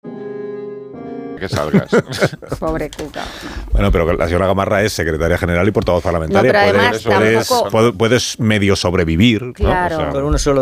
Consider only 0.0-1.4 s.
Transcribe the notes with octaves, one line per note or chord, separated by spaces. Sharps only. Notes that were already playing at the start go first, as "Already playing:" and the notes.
C3 F3 G#3 C4
E2 C#3 G3 A#3 C4